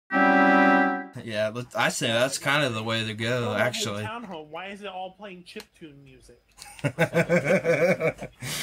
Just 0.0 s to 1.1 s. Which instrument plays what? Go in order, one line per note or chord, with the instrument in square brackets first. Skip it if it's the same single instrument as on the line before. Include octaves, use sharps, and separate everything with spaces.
[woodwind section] F#3 G3 C4 C#4 E4 G4